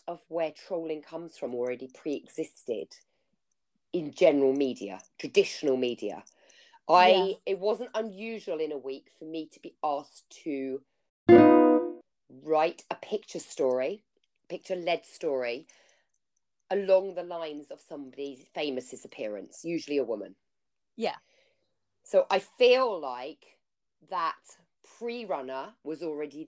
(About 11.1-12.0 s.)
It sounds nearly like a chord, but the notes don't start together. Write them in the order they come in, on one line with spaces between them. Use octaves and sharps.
F4 B3 D4 D#4